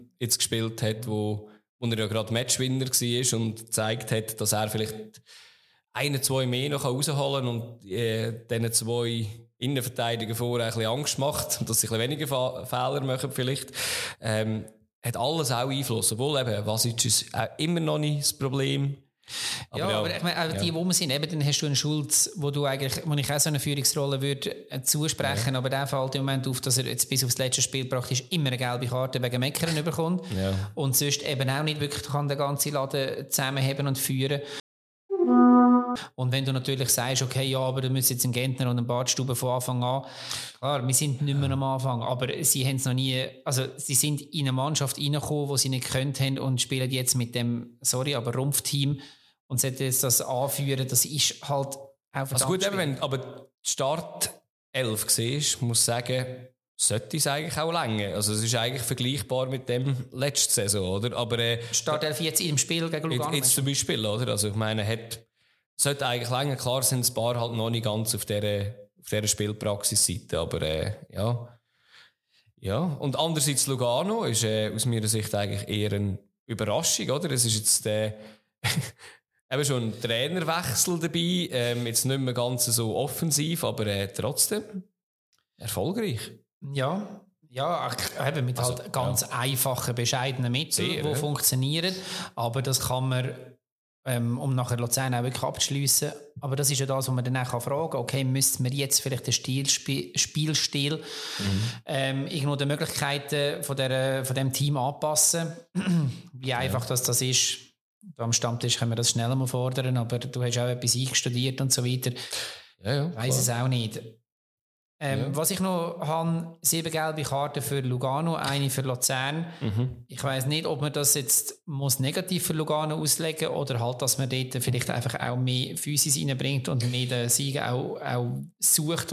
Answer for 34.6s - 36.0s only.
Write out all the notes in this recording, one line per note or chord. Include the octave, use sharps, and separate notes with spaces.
G4
F4
B3